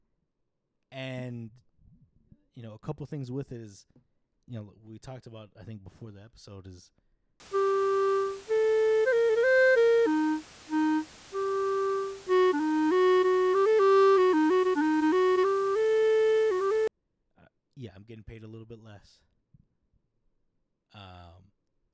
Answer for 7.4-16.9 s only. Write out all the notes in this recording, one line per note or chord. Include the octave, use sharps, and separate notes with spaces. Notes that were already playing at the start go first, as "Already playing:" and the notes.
G4
A4
C5
A#4
A4
A#4
C5
A#4
D#4
D#4
G4
F#4
D4
D#4
F#4
F#4
G4
A4
G4
F#4
D#4
F#4
F#4
D4
D#4
D#4
F#4
F#4
G4
A4
F#4
G4
A4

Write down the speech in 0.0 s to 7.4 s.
And you know, a couple things with it is, you know, we talked about I think before the episode is,